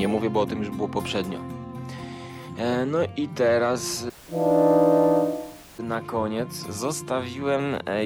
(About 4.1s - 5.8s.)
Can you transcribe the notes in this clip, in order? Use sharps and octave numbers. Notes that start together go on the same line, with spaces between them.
E3 D4 D#4 F4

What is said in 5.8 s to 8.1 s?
na koniec zostawiłem e,